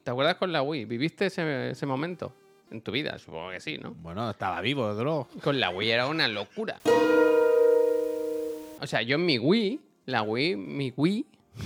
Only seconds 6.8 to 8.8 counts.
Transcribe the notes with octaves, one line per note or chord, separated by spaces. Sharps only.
D#4 A#4 B4